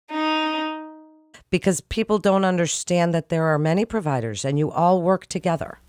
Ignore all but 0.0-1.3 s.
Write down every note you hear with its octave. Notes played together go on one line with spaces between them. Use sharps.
D#4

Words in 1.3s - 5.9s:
because people don't understand that there are many providers and you all work together.